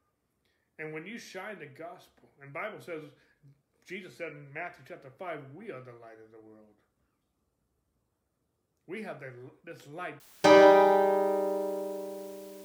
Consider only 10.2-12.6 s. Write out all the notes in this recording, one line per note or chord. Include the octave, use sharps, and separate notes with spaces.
G3 D#4 G#4 G5 B5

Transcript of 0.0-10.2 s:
And when you shine the gospel, and Bible says, Jesus said in Matthew chapter 5, we are the light of the world. We have the, this light.